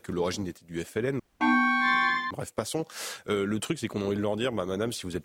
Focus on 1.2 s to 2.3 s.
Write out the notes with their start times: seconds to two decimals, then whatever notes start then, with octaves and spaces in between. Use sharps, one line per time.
1.41 B3 D#4 G5 A5 C#6
1.81 C6 A6